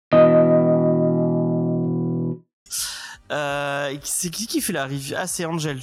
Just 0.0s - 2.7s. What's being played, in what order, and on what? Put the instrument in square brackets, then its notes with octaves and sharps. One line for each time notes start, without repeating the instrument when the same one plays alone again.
[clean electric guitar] B2 E3 [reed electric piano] D#5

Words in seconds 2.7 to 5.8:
Euh, c'est qui qui fait la review Ah, c'est Angel,